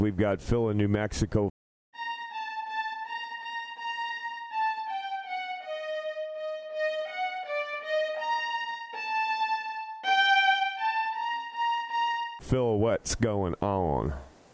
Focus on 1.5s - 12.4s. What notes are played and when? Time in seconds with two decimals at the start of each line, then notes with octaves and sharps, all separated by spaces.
1.95 A#5
2.31 A5
2.67 A5
3.05 A#5
3.41 A#5
3.79 A#5
4.53 A5
4.90 G5
5.26 F#5
5.62 D#5
6.36 D#5
6.74 D#5
7.10 F#5
7.47 D5
7.83 D#5
8.21 A#5
8.95 A5
10.05 G5
10.78 A5
11.16 A#5
11.53 A#5
11.89 A#5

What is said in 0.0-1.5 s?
We've got Phil in New Mexico.